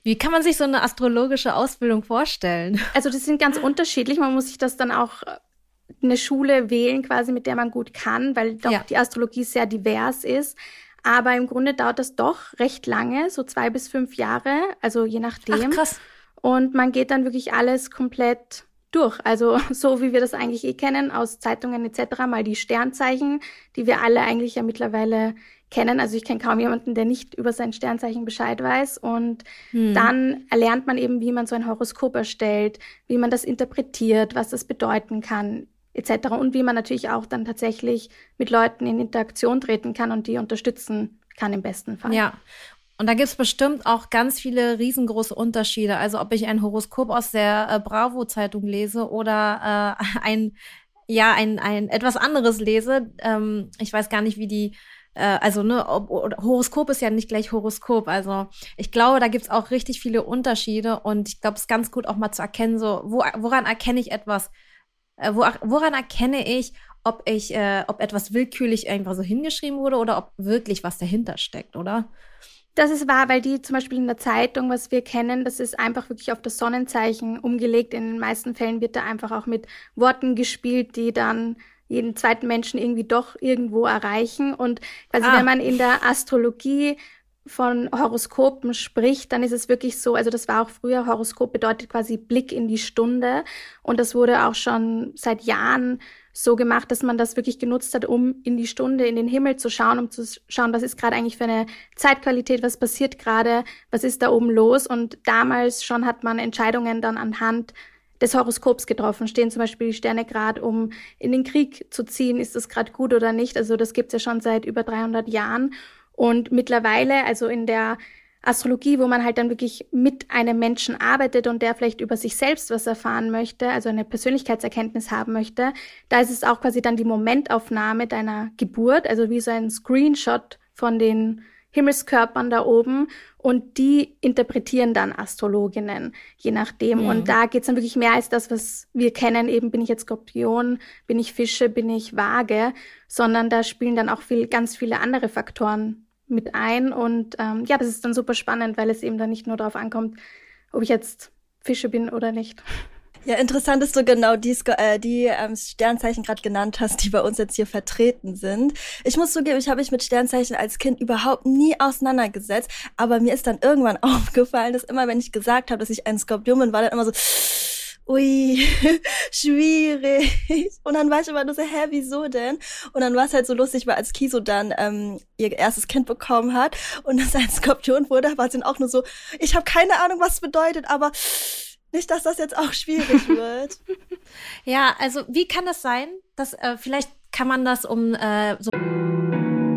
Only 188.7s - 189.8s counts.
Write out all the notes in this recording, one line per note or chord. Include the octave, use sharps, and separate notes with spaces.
E3 G3 F4 F#4 B4
D#3 F#3 A#3 C#4 D#4 B4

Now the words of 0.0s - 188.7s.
Wie kann man sich so eine astrologische Ausbildung vorstellen? Also das sind ganz unterschiedlich. Man muss sich das dann auch äh, eine Schule wählen, quasi mit der man gut kann, weil doch ja. die Astrologie sehr divers ist. Aber im Grunde dauert das doch recht lange, so zwei bis fünf Jahre, also je nachdem. Ach, krass. Und man geht dann wirklich alles komplett durch. Also so wie wir das eigentlich eh kennen aus Zeitungen etc. Mal die Sternzeichen, die wir alle eigentlich ja mittlerweile kennen. Also ich kenne kaum jemanden, der nicht über sein Sternzeichen Bescheid weiß. Und hm. dann erlernt man eben, wie man so ein Horoskop erstellt, wie man das interpretiert, was das bedeuten kann etc. Und wie man natürlich auch dann tatsächlich mit Leuten in Interaktion treten kann und die unterstützen kann im besten Fall. Ja, und da gibt's bestimmt auch ganz viele riesengroße Unterschiede. Also ob ich ein Horoskop aus der äh, Bravo-Zeitung lese oder äh, ein, ja, ein, ein etwas anderes lese. Ähm, ich weiß gar nicht, wie die, äh, also ne, ob, Horoskop ist ja nicht gleich Horoskop. Also ich glaube, da gibt's auch richtig viele Unterschiede und ich glaube, es ist ganz gut auch mal zu erkennen, so, wo, woran erkenne ich etwas? Äh, wo, woran erkenne ich, ob ich, äh, ob etwas willkürlich einfach so hingeschrieben wurde oder ob wirklich was dahinter steckt, oder? Das ist wahr, weil die zum Beispiel in der Zeitung, was wir kennen, das ist einfach wirklich auf das Sonnenzeichen umgelegt. In den meisten Fällen wird da einfach auch mit Worten gespielt, die dann jeden zweiten Menschen irgendwie doch irgendwo erreichen. Und quasi, ah. wenn man in der Astrologie von Horoskopen spricht, dann ist es wirklich so, also das war auch früher, Horoskop bedeutet quasi Blick in die Stunde. Und das wurde auch schon seit Jahren so gemacht, dass man das wirklich genutzt hat, um in die Stunde, in den Himmel zu schauen, um zu schauen, was ist gerade eigentlich für eine Zeitqualität, was passiert gerade, was ist da oben los. Und damals schon hat man Entscheidungen dann anhand des Horoskops getroffen. Stehen zum Beispiel die Sterne gerade, um in den Krieg zu ziehen, ist das gerade gut oder nicht? Also das gibt's ja schon seit über 300 Jahren. Und mittlerweile, also in der Astrologie, wo man halt dann wirklich mit einem Menschen arbeitet und der vielleicht über sich selbst was erfahren möchte, also eine Persönlichkeitserkenntnis haben möchte, da ist es auch quasi dann die Momentaufnahme deiner Geburt, also wie so ein Screenshot von den Himmelskörpern da oben und die interpretieren dann Astrologinnen, je nachdem. Mhm. Und da geht's dann wirklich mehr als das, was wir kennen, eben bin ich jetzt Skorpion, bin ich Fische, bin ich Waage, sondern da spielen dann auch viel, ganz viele andere Faktoren mit ein. Und ähm, ja, das ist dann super spannend, weil es eben dann nicht nur darauf ankommt, ob ich jetzt Fische bin oder nicht. Ja, interessant ist so genau die, äh, die ähm, Sternzeichen gerade genannt hast, die bei uns jetzt hier vertreten sind. Ich muss zugeben, ich habe mich mit Sternzeichen als Kind überhaupt nie auseinandergesetzt, aber mir ist dann irgendwann aufgefallen, dass immer, wenn ich gesagt habe, dass ich ein Skorpion bin, war dann immer so ui, schwierig. Und dann war ich immer nur so, hä, wieso denn? Und dann war es halt so lustig, weil als Kiso dann ähm, ihr erstes Kind bekommen hat und das ein Skorpion wurde, war sie dann auch nur so, ich habe keine Ahnung, was es bedeutet, aber nicht, dass das jetzt auch schwierig wird. ja, also wie kann das sein, dass äh, vielleicht kann man das, um äh, so